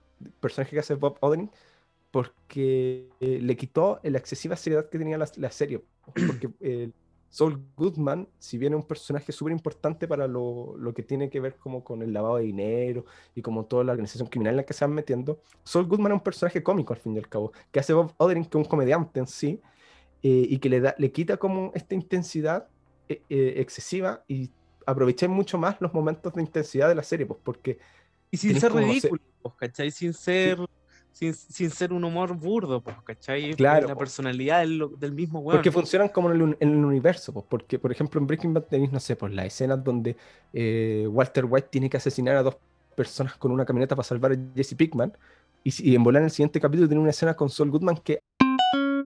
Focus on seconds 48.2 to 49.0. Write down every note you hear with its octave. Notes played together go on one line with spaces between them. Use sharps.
C4
F#5
C#4